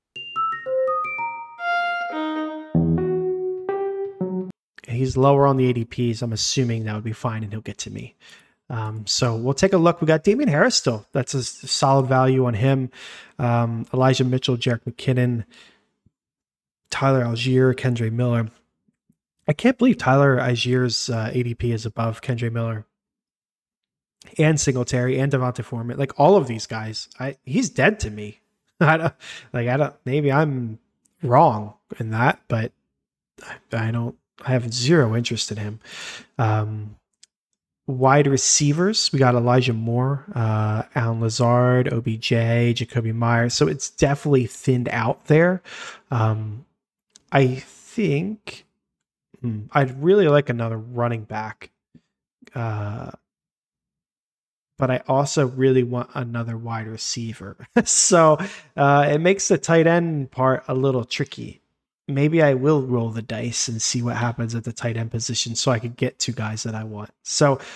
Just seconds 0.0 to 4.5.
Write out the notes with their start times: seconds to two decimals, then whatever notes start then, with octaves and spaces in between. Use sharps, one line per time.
0.16 F7
0.36 E6
0.52 A#6
0.66 C5
0.88 D#6
1.04 D7
1.18 A#5
1.60 F5
2.12 D#4
2.75 E2
2.98 F#4
3.69 G4
4.21 F#3